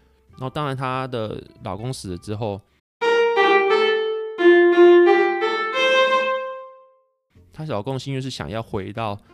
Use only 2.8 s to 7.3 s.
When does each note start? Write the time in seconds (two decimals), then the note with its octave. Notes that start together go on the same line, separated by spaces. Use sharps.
3.02 A#4
3.36 G4
3.70 A4
4.38 F4
4.73 F4
5.07 G4
5.42 A4
5.75 C5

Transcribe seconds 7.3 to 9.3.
她老公的心愿是想要回到